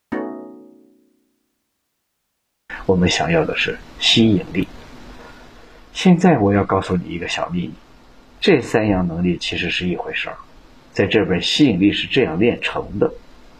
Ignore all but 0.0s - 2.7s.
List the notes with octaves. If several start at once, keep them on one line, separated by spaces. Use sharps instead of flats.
A3 B3 C#4 D#4 F#4